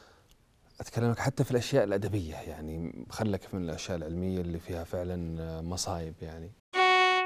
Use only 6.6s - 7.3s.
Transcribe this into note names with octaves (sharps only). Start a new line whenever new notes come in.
F#4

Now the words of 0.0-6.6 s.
أتكلمك حتى في الأشياء الأدبية يعني خلك من الأشياء العلمية اللي فيها فعلا مصايب يعني.